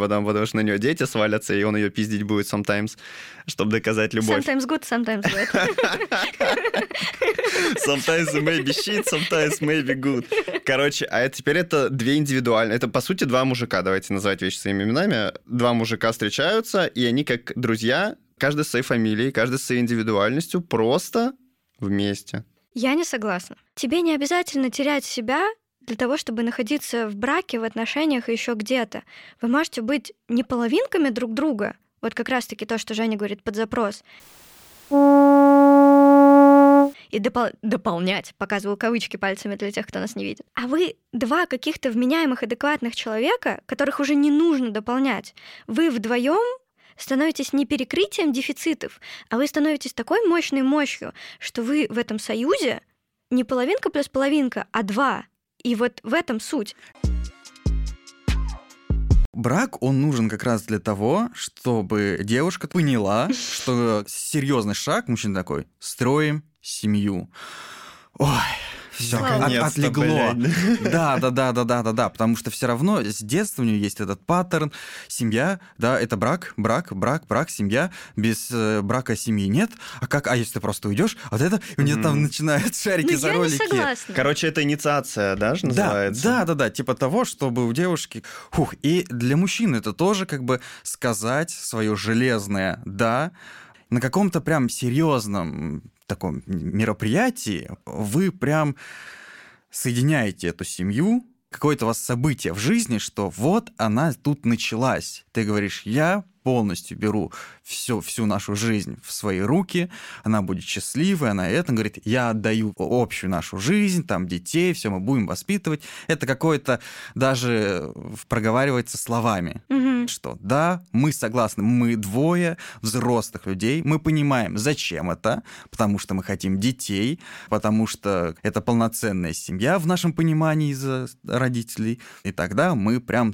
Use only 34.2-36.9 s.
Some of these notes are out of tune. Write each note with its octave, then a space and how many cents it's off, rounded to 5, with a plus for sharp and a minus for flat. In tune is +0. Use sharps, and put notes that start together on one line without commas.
C#4 +25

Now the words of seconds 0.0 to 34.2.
потом, потому что на нее дети свалятся, и он ее пиздить будет sometimes, чтобы доказать любовь. Sometimes good, sometimes bad. Sometimes maybe shit, sometimes maybe good. Короче, а это, теперь это две индивидуальные. Это, по сути, два мужика, давайте называть вещи своими именами. Два мужика встречаются, и они как друзья, каждый с своей фамилией, каждый с своей индивидуальностью, просто вместе. Я не согласна. Тебе не обязательно терять себя для того, чтобы находиться в браке, в отношениях и еще где-то. Вы можете быть не половинками друг друга, вот как раз-таки то, что Женя говорит под запрос,